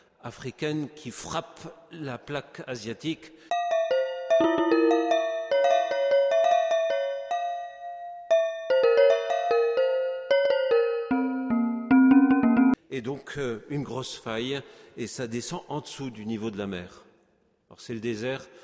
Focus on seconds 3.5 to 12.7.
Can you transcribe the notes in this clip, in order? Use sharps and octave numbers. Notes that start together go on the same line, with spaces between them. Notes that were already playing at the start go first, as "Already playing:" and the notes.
F5
E5
C5
E5
E4
F4
E4
A#4
F5
E5
C#5
F5
E5
C#5
C#5
E5
F5
E5
E5
C#5
F5
E5
C5
A#4
C#5
E5
F5
A#4
C5
C#5
C#5
C5
A#4
C4
A#3
C4
C#4
C#4
A#3
C4